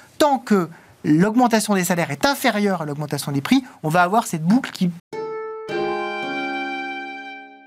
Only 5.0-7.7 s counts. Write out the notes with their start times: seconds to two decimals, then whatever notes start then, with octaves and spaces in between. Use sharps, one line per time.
5.13 A4
5.69 G#3 F4 G5
6.23 C#4